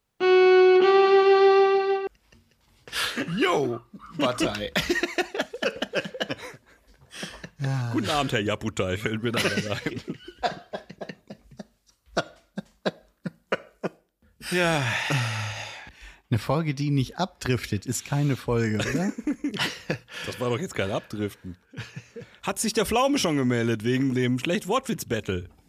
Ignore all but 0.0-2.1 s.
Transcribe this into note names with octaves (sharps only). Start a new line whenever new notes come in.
F#4
G4